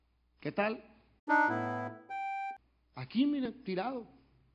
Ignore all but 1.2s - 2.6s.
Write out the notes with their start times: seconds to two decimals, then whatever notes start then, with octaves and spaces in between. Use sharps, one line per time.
1.29 D4 D#4
1.49 A2 B3 E4
2.10 G5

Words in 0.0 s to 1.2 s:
¿Qué tal?